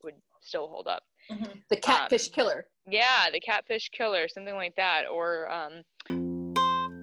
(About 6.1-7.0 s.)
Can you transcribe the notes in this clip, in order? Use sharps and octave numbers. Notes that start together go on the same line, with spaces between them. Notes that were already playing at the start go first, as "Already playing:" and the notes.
Already playing: F2 F3 C4
C5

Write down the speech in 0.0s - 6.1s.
would still hold up Mhm. The catfish Um, killer. Yeah the catfish killer something like that or um